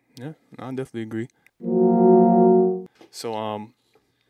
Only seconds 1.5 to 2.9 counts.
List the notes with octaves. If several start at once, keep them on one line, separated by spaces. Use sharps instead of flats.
F3 F#3 A#3 F#4